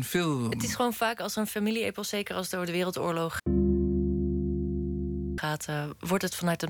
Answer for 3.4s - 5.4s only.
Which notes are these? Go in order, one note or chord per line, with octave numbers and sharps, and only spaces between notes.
D2 D3 G3 C4 F4